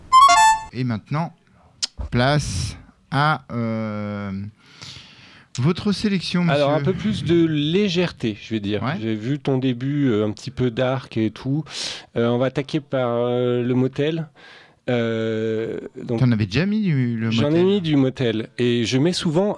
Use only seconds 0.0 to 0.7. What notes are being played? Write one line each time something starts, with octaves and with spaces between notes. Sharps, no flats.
C6
C#6
F5
A5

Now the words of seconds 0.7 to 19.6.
Et maintenant, place à votre sélection, monsieur Alors, un peu plus de légèreté, je vais dire. J'ai vu ton début euh, un petit peu dark et tout. Euh, on va attaquer par euh, le motel. T'en avais déjà mis du le J'en ai mis du motel et je mets souvent